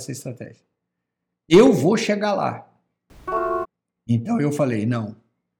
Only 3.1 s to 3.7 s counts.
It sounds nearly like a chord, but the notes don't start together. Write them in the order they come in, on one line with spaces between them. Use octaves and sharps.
F#4 A3 F4